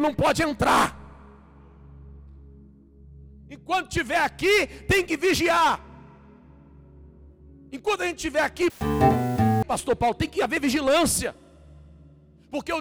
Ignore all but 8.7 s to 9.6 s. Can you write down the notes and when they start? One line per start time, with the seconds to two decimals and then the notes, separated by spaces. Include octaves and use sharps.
8.81 D2 D3
9.01 C3
9.10 B2
9.38 A2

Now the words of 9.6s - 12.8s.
pastor Paulo, tem que haver vigilância. Porque o